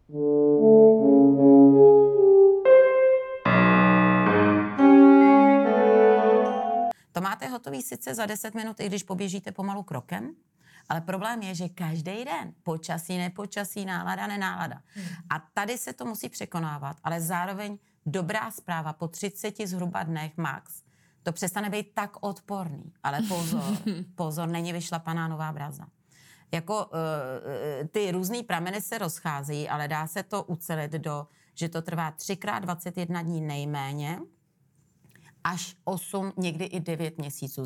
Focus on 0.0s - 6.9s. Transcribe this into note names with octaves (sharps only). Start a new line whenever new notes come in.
D3
A3
C#3
C#3
G#4
G4
C5
B1
G#2
C#4 G4 G5
G#3 C#5
A3 B3
F5 G5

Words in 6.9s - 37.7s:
To máte hotový sice za 10 minut, i když poběžíte pomalu krokem, ale problém je, že každý den, počasí, nepočasí, nálada, nenálada. Hmm. A tady se to musí překonávat, ale zároveň dobrá zpráva po 30 zhruba dnech max, to přestane být tak odporný. Ale pozor, pozor, není vyšlapaná nová brazda. Jako uh, ty různé prameny se rozcházejí, ale dá se to ucelit do, že to trvá 3x21 dní nejméně, až 8, někdy i 9 měsíců.